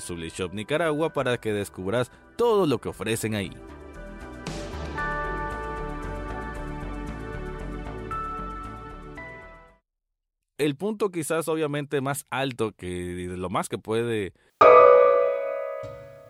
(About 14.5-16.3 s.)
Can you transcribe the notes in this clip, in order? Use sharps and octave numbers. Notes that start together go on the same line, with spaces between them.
B4 C#5 D#5 E5 D6 D#6